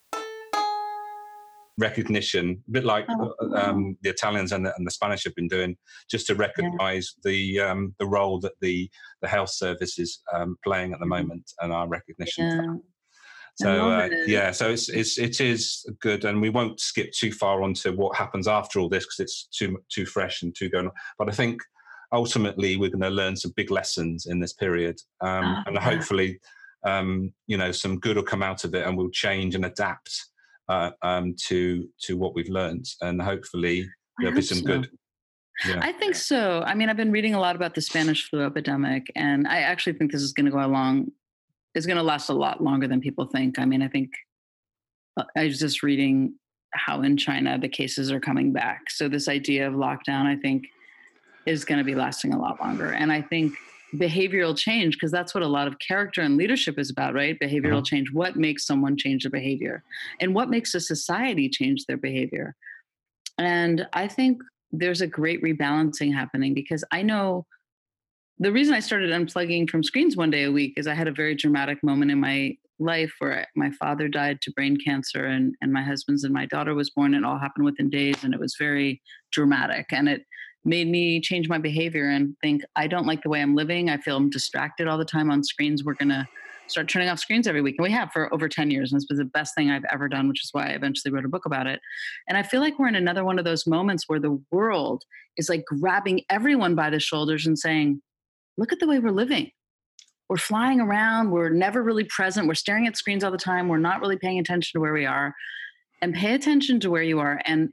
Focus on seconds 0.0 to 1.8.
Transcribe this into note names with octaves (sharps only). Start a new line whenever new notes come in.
A4
G#4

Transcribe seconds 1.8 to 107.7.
recognition, a bit like oh, um, the Italians and the, and the, Spanish have been doing, just to recognise yeah. the um, the role that the the health service is um, playing at the mm-hmm. moment and our recognition. Yeah. So uh, yeah, so it's it's it is good, and we won't skip too far onto what happens after all this because it's too too fresh and too going. On. But I think ultimately we're going to learn some big lessons in this period, um, oh, and yeah. hopefully, um, you know, some good will come out of it, and we'll change and adapt uh, um, to to what we've learned, and hopefully there'll be some so. good. Yeah. I think so. I mean, I've been reading a lot about the Spanish flu epidemic, and I actually think this is going to go along. Is going to last a lot longer than people think. I mean, I think uh, I was just reading how in China the cases are coming back. So this idea of lockdown, I think, is going to be lasting a lot longer. And I think behavioral change, because that's what a lot of character and leadership is about, right? Behavioral mm-hmm. change. What makes someone change their behavior? And what makes a society change their behavior? and I think there's a great rebalancing happening because I know the reason I started unplugging from screens one day a week is I had a very dramatic moment in my life where my father died to brain cancer and, and my husband's and my daughter was born. It all happened within days and it was very dramatic. And it made me change my behavior and think, I don't like the way I'm living. I feel I'm distracted all the time on screens. We're going to start turning off screens every week. And we have for over 10 years. And this was the best thing I've ever done, which is why I eventually wrote a book about it. And I feel like we're in another one of those moments where the world is like grabbing everyone by the shoulders and saying, look at the way we're living we're flying around we're never really present we're staring at screens all the time we're not really paying attention to where we are and pay attention to where you are and